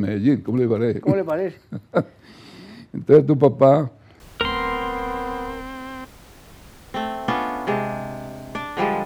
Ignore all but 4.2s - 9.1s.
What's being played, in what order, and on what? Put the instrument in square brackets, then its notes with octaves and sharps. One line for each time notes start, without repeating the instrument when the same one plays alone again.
[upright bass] D1 [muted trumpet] B3 [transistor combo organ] C4 [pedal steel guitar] A#4 C6
[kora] A3 C4
B3 C#4 D4 F4
C3 G#3 D4
D4 D5
D3 F3 G3 G#3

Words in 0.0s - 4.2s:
Medellín. ¿Cómo le parece? ¿Cómo le parece? Entonces tu papá